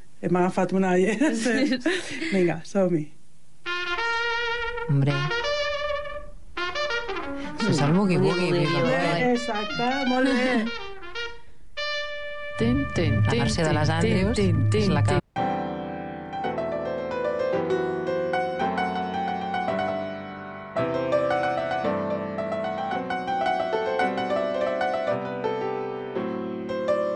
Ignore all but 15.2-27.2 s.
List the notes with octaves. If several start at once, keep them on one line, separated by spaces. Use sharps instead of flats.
E2 D3 G3 C4 G5
G5
E2 B2 A3 C4 F#5
E5
D5
C5
C5
B4
D5
C5
F#2 E3 B3 G4
F#4
C5
F#5
F#2 F#3 A3 C4 G5
F#5
F#5
G5
F#5
G5
F#5
G2 D3 G3 E5
F#5
E5
E2 C3 E3 E5
C5
D5
F#5
F#5
E5
F#5
G2 E3 A3 C4 D5
D5
E5
E5
F#5
G5
B2 F#3 C4 F#5
F#5
G5
E5
F#5
E5
A4
C5
B2 G3 C4 F#5
F#5
D5
E5
C5
D5
E5
F#5
E5
C3 G3 B3 D5
B4
A4
G4
A2 F#3 C4
C5
D5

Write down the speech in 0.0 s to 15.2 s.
Hem agafat una... Vinga, som-hi. Hombre. Això és el. Boy. Exacte, molt bé. Tin, tin, La tin, versió de tin, les tin, Andrews tin, tin, és la que...